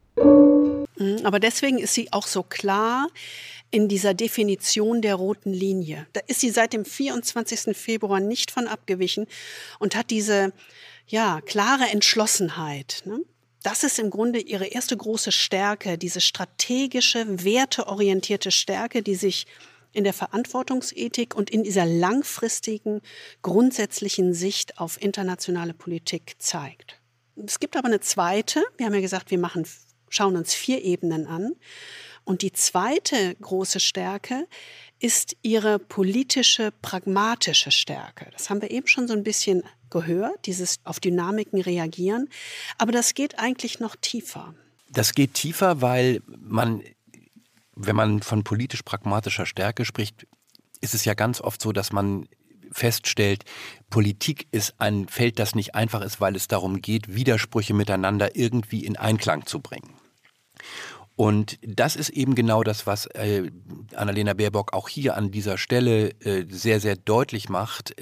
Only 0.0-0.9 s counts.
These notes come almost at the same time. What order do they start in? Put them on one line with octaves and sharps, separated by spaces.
B4 C#5 D4